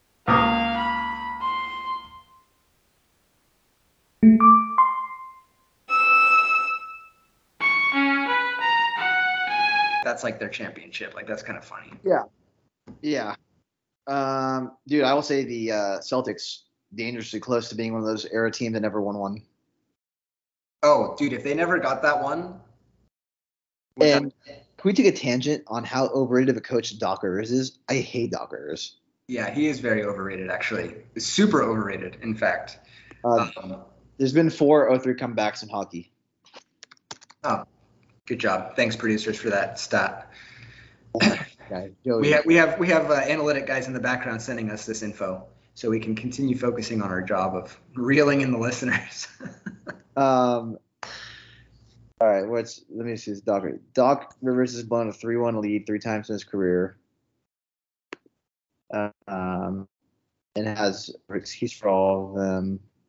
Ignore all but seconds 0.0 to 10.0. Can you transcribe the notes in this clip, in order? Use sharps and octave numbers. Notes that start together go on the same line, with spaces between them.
C#2 A#3 F5 D#6
B5
C6
A3
D6
C6
E6
C#6
C#4
B4
A#5
F#5
G#5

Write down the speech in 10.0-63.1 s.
that's like their championship. Like that's kind of funny. yeah. Yeah. Um, dude, I will say the uh, Celtics dangerously close to being one of those era teams that never won one. Oh, dude, if they never got that one, would that- And can we take a tangent on how overrated of a coach Doc Rivers is? I hate Doc Rivers. yeah, he is very overrated. Actually, super overrated. In fact, Uh, um, there's been four 0-3 comebacks in hockey. oh, good job. Thanks, producers, for that stat. We have we have we have uh, analytic guys in the background sending us this info, so we can continue focusing on our job of reeling in the listeners. Um. All right, what's let me see this Doc. Doc Rivers has blown a three-one lead three times in his career. Um, and has an excuse for all of them.